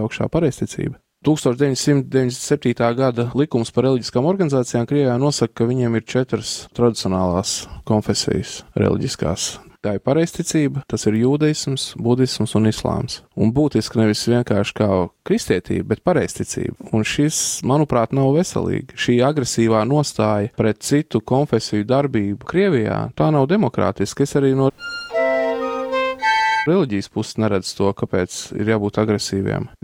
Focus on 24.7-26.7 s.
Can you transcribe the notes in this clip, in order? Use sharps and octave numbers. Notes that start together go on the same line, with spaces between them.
F6
C4 A#4 E5
D#6
C5
A5 G6 B6 C#7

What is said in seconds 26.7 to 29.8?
reliģijas puses neredzu to, kāpēc ir jābūt agresīviem.